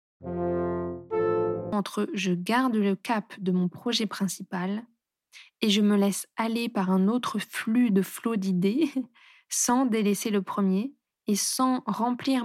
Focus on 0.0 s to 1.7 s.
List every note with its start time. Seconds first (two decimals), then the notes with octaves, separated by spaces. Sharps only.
0.22 F2 C3 F3
1.12 A1 G2 F3 F4 A4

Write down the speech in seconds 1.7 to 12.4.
entre je garde le cap de mon projet principal et je me laisse aller par un autre flux de flot d'idées sans délaisser le premier et sans remplir